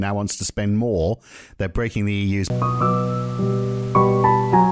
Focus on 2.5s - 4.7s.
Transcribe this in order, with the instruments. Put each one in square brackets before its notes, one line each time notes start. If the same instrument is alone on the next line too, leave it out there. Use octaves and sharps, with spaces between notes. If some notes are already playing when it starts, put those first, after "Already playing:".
Already playing: [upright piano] B2 F#3
C#6 D#6
B2 F#3 D6 E6
B2 G3
B2 G3 B5 C#6
A5 B5
F#3 G#5 A#5